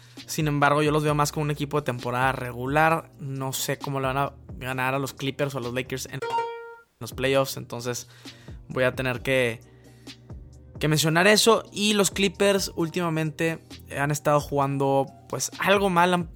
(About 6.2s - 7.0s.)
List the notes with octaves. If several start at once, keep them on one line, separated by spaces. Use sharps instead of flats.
A#4
A#5
A#4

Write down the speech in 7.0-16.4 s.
los playoffs. Entonces voy a tener que, que mencionar eso. Y los Clippers últimamente han estado jugando pues algo mal.